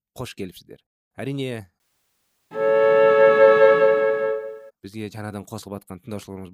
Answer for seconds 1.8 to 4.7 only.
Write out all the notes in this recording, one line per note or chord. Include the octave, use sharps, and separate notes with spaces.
A4 C#5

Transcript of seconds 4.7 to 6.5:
бізге жаңадан қосылып жатқан тыңдаушыларымыз